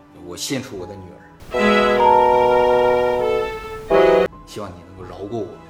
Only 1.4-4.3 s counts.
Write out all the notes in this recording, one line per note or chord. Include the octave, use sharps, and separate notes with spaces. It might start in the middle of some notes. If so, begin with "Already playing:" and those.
B2 G#3 E5
A#4 A5 A#5
A4
E3 F#3 G4 B4 C5 D#5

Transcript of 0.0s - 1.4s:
我献出我的女儿，